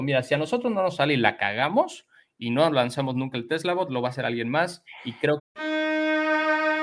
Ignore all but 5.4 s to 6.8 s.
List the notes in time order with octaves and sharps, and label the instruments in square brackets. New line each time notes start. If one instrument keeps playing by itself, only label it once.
[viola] D#4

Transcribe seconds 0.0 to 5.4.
mira, si a nosotros no nos sale y la cagamos y no lanzamos nunca el Tesla Bot, lo va a hacer alguien más y creo